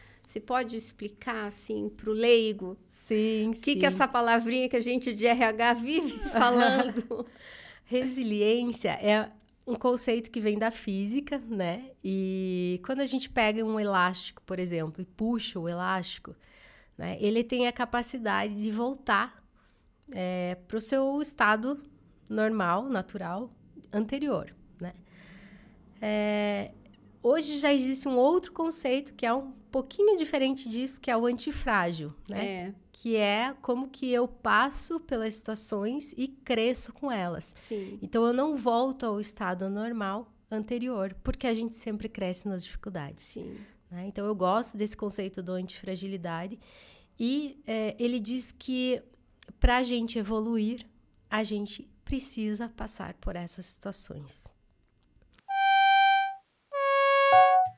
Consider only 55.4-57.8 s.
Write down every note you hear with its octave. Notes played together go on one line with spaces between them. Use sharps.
G5
C#5
F#5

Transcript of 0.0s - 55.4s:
Você pode explicar, assim, para o leigo? Sim, O que, que é essa palavrinha que a gente de RH vive falando? Resiliência é um conceito que vem da física, né? E quando a gente pega um elástico, por exemplo, e puxa o elástico, né? Ele tem a capacidade de voltar é, para o seu estado normal, natural, anterior, né? É, hoje já existe um outro conceito que é um pouquinho diferente disso, que é o antifrágil, né? É. Que é como que eu passo pelas situações e cresço com elas. Sim. Então eu não volto ao estado normal anterior, porque a gente sempre cresce nas dificuldades. Sim. Né? Então eu gosto desse conceito do antifragilidade e é, ele diz que para a gente evoluir, a gente precisa passar por essas situações.